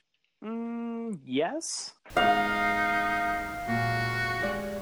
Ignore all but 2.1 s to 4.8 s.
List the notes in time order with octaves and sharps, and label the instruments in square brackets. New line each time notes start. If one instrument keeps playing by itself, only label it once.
[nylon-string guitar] G#3 B3 [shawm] D#4 [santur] F5
[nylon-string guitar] A#2 G#3 [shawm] F#4
[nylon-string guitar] G3 G#3 D5